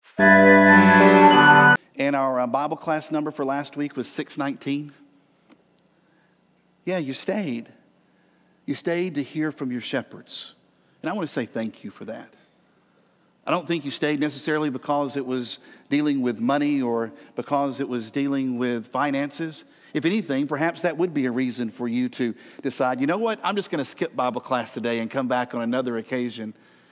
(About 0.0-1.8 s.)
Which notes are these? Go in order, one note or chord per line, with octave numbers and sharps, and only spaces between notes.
G2 B4 E5 G#6 A6
F#3 D4 A5
G3
D3 B3 F#6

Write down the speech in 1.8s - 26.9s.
and our uh, Bible class number for last week was 619? Yeah, you stayed. You stayed to hear from your shepherds. And I want to say thank you for that. I don't think you stayed necessarily because it was dealing with money or because it was dealing with finances. If anything, perhaps that would be a reason for you to decide, you know what, I'm just going to skip Bible class today and come back on another occasion.